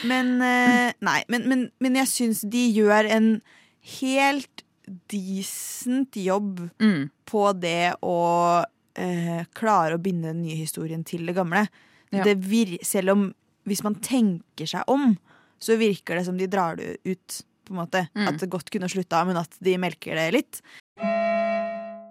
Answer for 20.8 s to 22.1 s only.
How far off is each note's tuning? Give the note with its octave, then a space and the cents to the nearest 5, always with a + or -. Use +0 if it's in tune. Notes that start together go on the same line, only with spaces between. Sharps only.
G#3 +0 E5 +40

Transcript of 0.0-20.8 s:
Men eh, Nei, men, men, men jeg syns de gjør en helt decent jobb Mm. på det å eh, klare å binde den nye historien til det gamle. Ja. Det selv om Hvis man tenker seg om, så virker det som de drar det ut. På en måte. Mm. At det godt kunne slutta, men at de melker det litt.